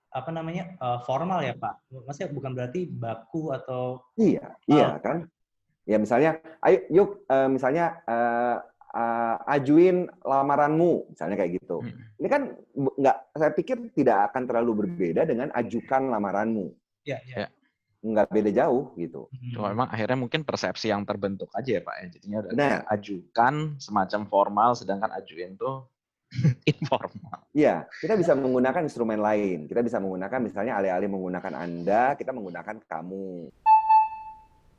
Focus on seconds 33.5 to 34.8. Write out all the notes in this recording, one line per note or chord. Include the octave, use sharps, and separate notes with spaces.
A5
A5